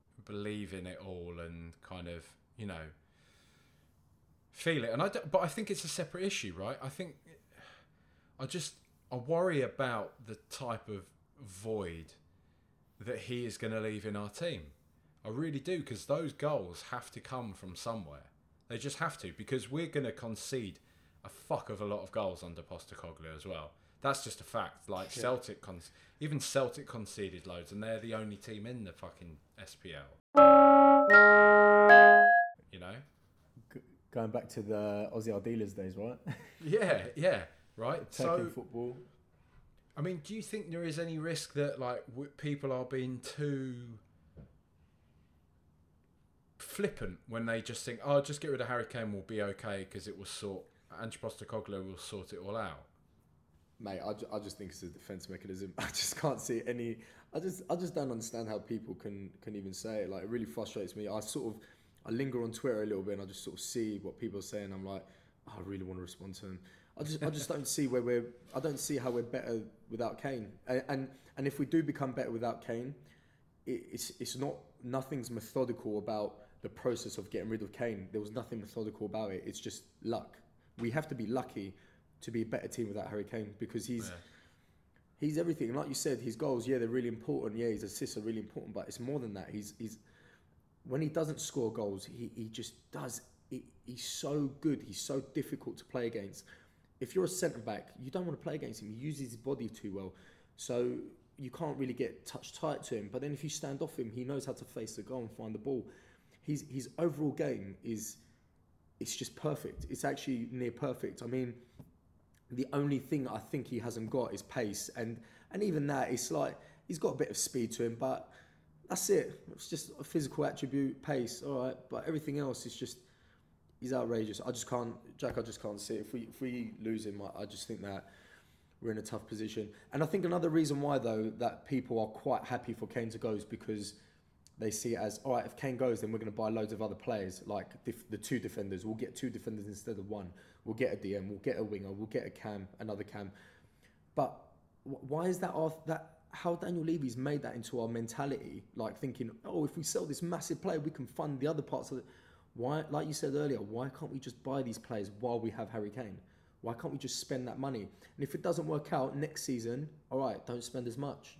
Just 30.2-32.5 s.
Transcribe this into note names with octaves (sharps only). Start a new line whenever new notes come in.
C#4 D5 E6
G#3 F6 A#6
F5 G#6